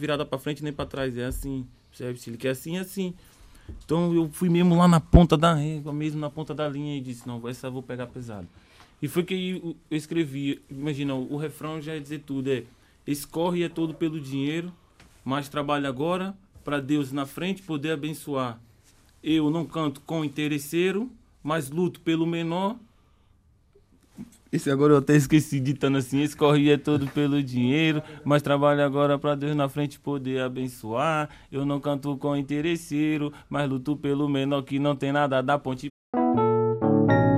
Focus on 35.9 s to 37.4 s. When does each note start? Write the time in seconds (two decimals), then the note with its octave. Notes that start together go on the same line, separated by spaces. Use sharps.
36.14 B3 E4
36.34 A#2 A4
36.82 A2 D3
37.07 A1 B2 C#4 D#4 A#6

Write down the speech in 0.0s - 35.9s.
virada para frente nem para trás, é assim, percebe? Se ele quer assim, é assim. Então eu fui mesmo lá na ponta da régua, mesmo na ponta da linha e disse, não, essa eu vou pegar pesado. E foi que eu escrevi, imagina, o refrão já ia dizer tudo, é escorre é todo pelo dinheiro, mas trabalha agora para Deus na frente poder abençoar. Eu não canto com interesseiro, mas luto pelo menor. Esse agora eu até esqueci ditando assim, esse corre é todo pelo dinheiro, mas trabalho agora pra Deus na frente poder abençoar. Eu não canto com interesseiro, mas luto pelo menor que não tem nada da ponte